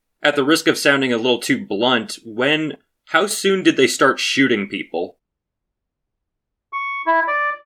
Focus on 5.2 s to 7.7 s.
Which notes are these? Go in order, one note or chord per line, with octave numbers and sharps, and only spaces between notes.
C#6
E4
D5